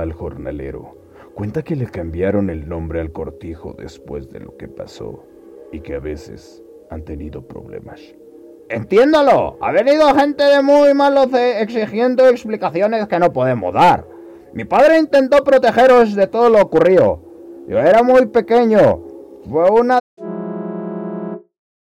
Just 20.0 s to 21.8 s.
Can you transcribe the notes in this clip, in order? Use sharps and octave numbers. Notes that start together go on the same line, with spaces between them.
F3 F#3 G#3 E4